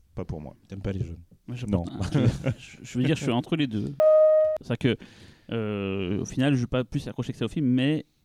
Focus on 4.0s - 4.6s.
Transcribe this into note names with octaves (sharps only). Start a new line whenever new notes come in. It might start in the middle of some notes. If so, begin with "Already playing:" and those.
Already playing: D#5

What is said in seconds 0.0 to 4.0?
Pas pour moi. T'aimes pas les jeunes non. je, veux dire, je suis entre les deux.